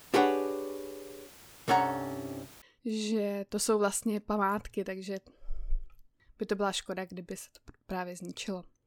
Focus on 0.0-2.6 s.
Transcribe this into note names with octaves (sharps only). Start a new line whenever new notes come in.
D4 G4 G#4 B4 C#5 F#5
C2 G2 C#4 A4 F#5 A#5